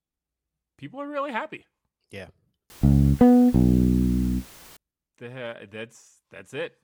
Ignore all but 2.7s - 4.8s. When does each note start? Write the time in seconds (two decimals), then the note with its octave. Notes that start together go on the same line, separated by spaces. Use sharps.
2.83 C#2
3.21 B3
3.54 B1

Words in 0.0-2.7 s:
people are really happy. Yeah.